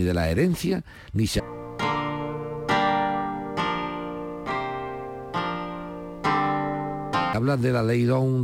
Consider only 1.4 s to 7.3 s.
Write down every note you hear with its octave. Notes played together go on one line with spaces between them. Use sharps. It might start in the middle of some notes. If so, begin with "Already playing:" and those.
Already playing: A#2 F3 D4 A#4
D3 A#3 F4 A#4
G3 A#3 D4 G4 A#4
F3 D4 A#4
C3 A#3 G4 C5
F3 D4 A#4
D3 G3 C4
F3 C4 F4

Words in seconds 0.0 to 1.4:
de la herencia, ni se